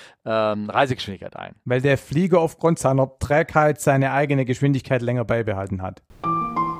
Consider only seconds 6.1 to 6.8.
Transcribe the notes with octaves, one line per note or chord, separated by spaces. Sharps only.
E3 D6
A#3
E3 C6